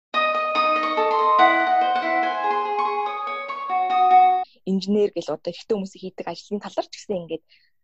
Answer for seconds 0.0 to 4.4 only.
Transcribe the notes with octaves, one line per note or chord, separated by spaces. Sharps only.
D#5 D#6
D#5
D#4 D#6
D#5
C#6
A4
C6
D#5
E4 F#5
D#5
F#5
C5
F#5
E4
C5 G#5
G#4
C6
G#4
C#6
G#4
C#5 D#6
C#5
C#5 C#6
F#4
F#4 D#6
F#4